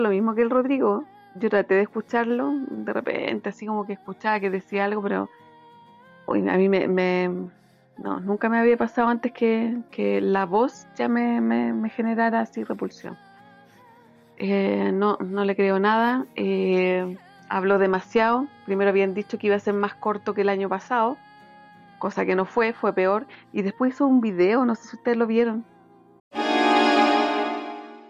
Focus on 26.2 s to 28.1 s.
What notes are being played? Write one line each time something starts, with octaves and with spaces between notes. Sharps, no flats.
A#3 D4 D#4 F4 F#4 G#4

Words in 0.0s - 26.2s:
lo mismo que el Rodrigo. Yo traté de escucharlo, de repente así como que escuchaba que decía algo, pero a mí me, me, no, nunca me había pasado antes que, que la voz ya me, me, me generara así repulsión. Eh, no, no le creo nada. Eh, habló demasiado. Primero habían dicho que iba a ser más corto que el año pasado, cosa que no fue, fue peor. Y después hizo un video, no sé si ustedes lo vieron.